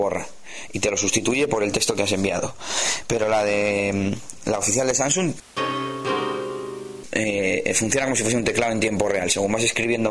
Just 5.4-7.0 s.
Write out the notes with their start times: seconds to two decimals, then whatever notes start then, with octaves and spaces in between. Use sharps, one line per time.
5.57 C3 C#4 D#4 A4 D#5
6.05 G3 G#3 C4 D#4 F#4 A#4